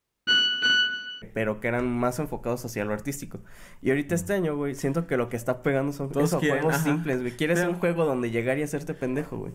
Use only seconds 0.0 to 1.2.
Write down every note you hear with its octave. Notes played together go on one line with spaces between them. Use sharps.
F#6
F#6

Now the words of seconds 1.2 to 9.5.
pero que eran más enfocados hacia lo artístico. Y ahorita este año, güey, siento que lo que está pegando son Todos juegos simples, güey. Quieres un juego donde llegar y hacerte pendejo, güey.